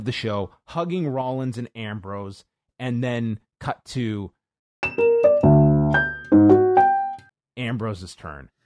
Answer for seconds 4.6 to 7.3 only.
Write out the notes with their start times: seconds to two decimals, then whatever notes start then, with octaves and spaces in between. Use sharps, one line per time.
4.83 E7
4.98 A#4
5.24 D5
5.43 D2
5.94 G6
6.32 G#2
6.49 F#4
6.77 G5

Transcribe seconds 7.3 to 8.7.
Ambrose's turn.